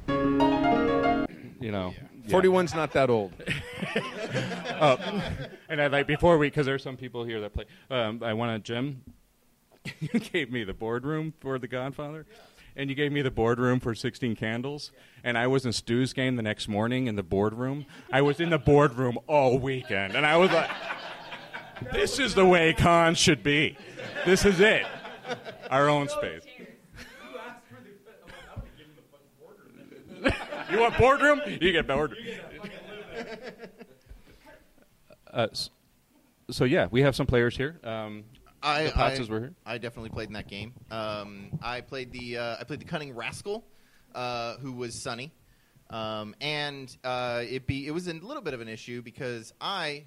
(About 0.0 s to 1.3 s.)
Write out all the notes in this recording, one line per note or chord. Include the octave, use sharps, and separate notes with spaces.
C#3 C#5
C#3
D#4 A#5
G#5
C#3
F5
A#3 D#5
C#3 C#5
D#4 F5